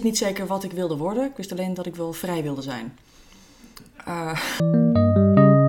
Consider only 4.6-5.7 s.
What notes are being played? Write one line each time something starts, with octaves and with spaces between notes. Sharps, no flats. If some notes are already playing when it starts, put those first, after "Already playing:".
Already playing: E3 D5
A#3
G2 D#5
G3
C#3 D#5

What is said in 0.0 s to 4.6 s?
niet zeker wat ik wilde worden. Ik wist alleen dat ik wel vrij wilde zijn. Uh,